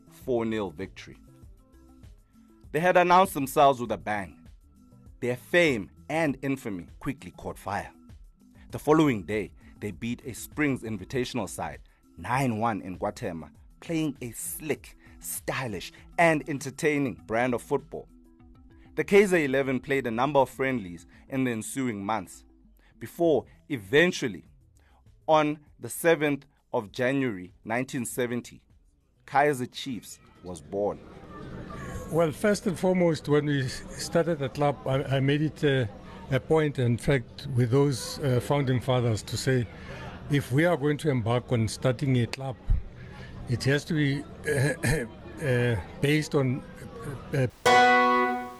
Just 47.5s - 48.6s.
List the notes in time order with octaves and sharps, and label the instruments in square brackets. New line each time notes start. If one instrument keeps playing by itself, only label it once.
[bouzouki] B3 F#4